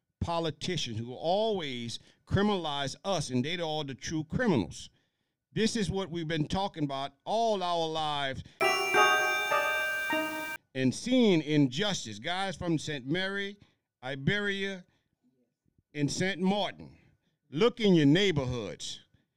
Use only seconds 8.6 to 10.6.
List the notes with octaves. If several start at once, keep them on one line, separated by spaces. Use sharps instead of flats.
F#4 G4 E5 D7 F7
F#4 G#4 D#5 G6 F7
D5 D#5 A5
D#4 A#5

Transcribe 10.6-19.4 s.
and seeing injustice. Guys from St. Mary, Iberia, and St. Martin, look in your neighborhoods.